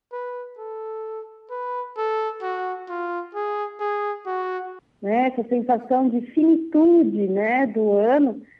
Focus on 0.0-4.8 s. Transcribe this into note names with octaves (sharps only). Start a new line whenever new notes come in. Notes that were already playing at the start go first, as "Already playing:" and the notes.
B4
A4
B4
A4
F#4
F4
G#4
G#4
F#4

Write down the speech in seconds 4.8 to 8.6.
né? Essa sensação de finitude, né, do ano